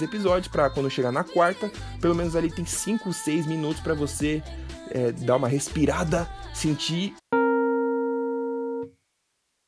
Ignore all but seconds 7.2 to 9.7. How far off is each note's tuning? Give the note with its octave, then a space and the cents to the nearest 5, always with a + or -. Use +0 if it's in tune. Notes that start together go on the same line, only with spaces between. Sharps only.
C4 +25 A#4 +0